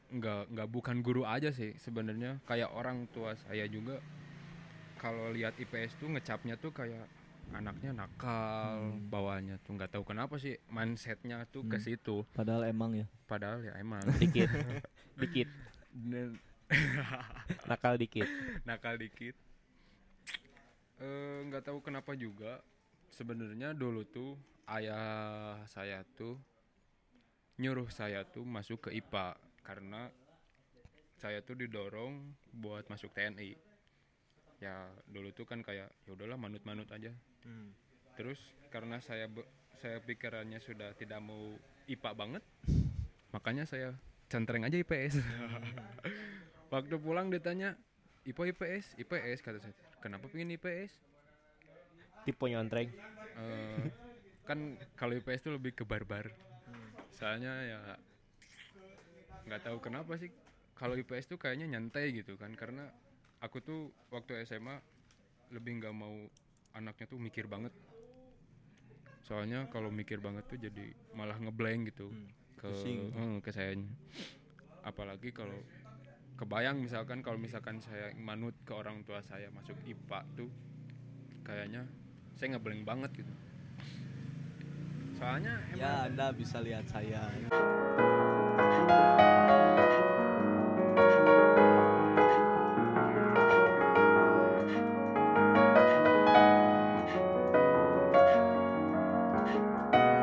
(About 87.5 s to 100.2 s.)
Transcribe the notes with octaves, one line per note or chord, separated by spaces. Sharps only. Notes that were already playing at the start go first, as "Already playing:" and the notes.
Already playing: A#1 A#4
G#3
C#4
A#2 G#4 B4
A#1
G#3
G#1 G#4 B4
F3
F5 G#5
G#3
G#2 D#5 F#5
G#1
C#5 F5
F3
A#1 B4 D#5
F#3
A#3
G#2
A#1
F#3
G#1 A#4 C#5
D#3
A#4 C#5
G#3
G#2 G#4 B4
G#1
D#3
B1 G#4 B4
G#3
B1
A#2
B1
G#3
A#1 A#4
A#4
F#3
A#4
C#4 G#4
G#2 A#4
A#1
F#3
G#2
A#3
C#4
D#3 G#4
G#2 A#4
A#3 A#4 C#5
A#1 B4 D#5
D#3
B4 D#5
G#3
G#5
G#2 D#5 F#5
A#1
D#3
F2
F#3
B3
C#3 B4 D#5
F2
F#3
F#2 C#5 F5
A#3
C#4
D#3
F#2
A#3
C#2
G#3
C#2
B2 D#5 F#5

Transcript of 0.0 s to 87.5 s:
nggak nggak bukan guru aja sih sebenarnya kayak orang tua saya juga kalau lihat IPS tuh ngecapnya tuh kayak anaknya nakal bawahnya tuh nggak tahu kenapa sih mindsetnya tuh ke Hmm. situ padahal emang ya padahal ya emang Dikit. dikit. Nakal dikit. nakal dikit Eh, nggak tahu kenapa juga sebenarnya dulu tuh ayah saya tuh nyuruh saya tuh masuk ke IPA karena saya tuh didorong buat masuk TNI ya dulu tuh kan kayak ya udahlah manut-manut aja. Terus karena saya saya pikirannya sudah tidak mau IPA banget makanya saya centreng aja IPS waktu pulang ditanya IPA IPS IPS kata saya. Kenapa pengen IPS Tipe nyontreng. Eh, kan kalau IPS tuh lebih ke barbar. Soalnya ya nggak tahu kenapa sih. Kalau IPS tuh kayaknya nyantai gitu kan karena aku tuh waktu SMA lebih nggak mau anaknya tuh mikir banget. Soalnya kalau mikir banget tuh jadi malah ngeblank gitu ke pusing. eh, ke sayanya apalagi kalau kebayang misalkan kalau misalkan saya manut ke orang tua saya masuk IPA tuh kayaknya saya ngeblank banget gitu. Soalnya emang ya anda bisa lihat saya.